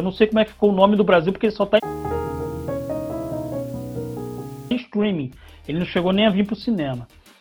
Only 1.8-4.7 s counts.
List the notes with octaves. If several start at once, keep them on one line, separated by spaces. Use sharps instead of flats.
D#2 G#4
E1 G#4
A#4
C#3
A#4
E3
B2 C#4 C#5
C#2 D#4 D#5
C#2 E4 E5
B2 D#4 D#5
B2 C#4 C#5
B1 B3 B4
B1 A#4
B2 G#4
C#3 G#4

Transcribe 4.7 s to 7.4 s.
em streaming. Ele não chegou nem a vir para o cinema.